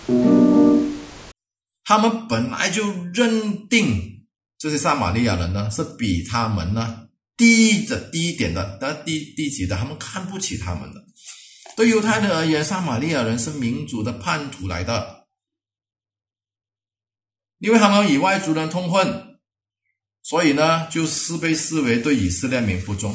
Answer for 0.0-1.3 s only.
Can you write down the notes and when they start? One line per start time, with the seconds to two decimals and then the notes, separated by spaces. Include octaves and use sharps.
0.08 B2
0.23 F#3 A#3 D4
0.37 B2
0.52 F#3 A#3 D4